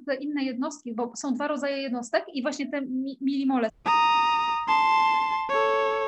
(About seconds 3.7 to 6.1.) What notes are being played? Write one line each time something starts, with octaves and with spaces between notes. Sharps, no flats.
A#5 D#6
A5 C6
A4 C#5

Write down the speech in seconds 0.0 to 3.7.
te inne jednostki, bo są dwa rodzaje jednostek i właśnie te milimole